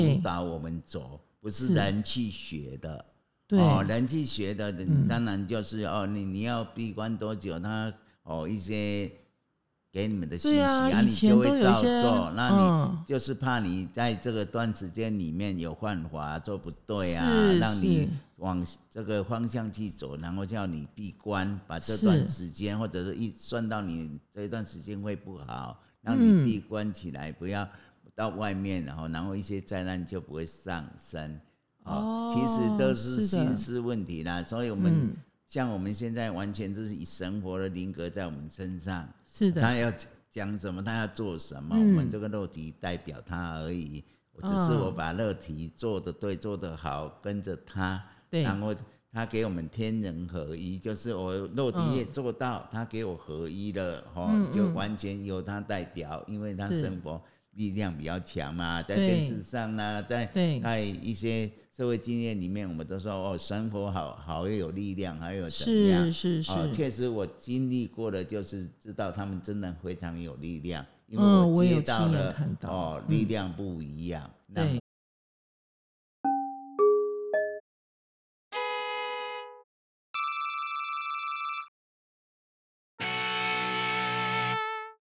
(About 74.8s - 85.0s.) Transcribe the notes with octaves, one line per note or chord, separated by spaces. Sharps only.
C#4
G#4
D#5
G#4 B4
D6 E6
B1 F#4 A4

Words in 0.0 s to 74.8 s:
导我们走，不是人去学的。哦，人去学的，当然就是哦，你你要闭关多久？他哦一些。给你们的信息啊啊，你就会照做。那嗯。你就是怕你在这个段时间里面有犯法，做不对啊，让你往这个方向去走，然后叫你闭关，把这段时间或者是一算到你这一段时间会不好，让嗯。你闭关起来，不要到外面，然后然后一些灾难就不会上升。哦其实都是心思问题啦，所以我们嗯。像我们现在完全就是以神活的灵格在我们身上，是的，他要讲什么，他要做什么，嗯。我们这个肉体代表他而已。我只是嗯我把肉体做的对，做的好，跟着他，对。然后他给我们天人合一，就是我肉体也做到，他给我合一了，哦，嗯。就完全由他代表，因为他是。生活力量比较强嘛，在电视上呢，在对。在一些社会经验里面，我们都说哦，生活好好有力量，还有怎么样？是是是，哦确实我经历过的，就是知道他们真的非常有力量，因为嗯我接到了哦，力量不一样，让对。